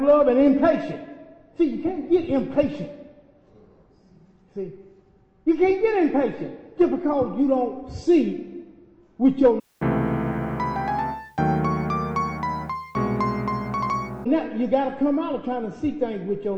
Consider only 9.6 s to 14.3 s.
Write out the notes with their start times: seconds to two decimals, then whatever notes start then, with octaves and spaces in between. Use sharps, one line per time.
9.81 C#2 C3 E3 A3
10.60 B5
10.76 G5
10.88 G#5
10.99 A5
11.38 D#2 D#3 F#3 A3 G5
11.65 C#6
11.90 D6
12.16 C#6
12.43 B5
12.69 C6
12.95 C2 B2 G#3 C#6
13.20 C6
13.48 C6
13.74 C#6
13.82 C6
13.90 C#6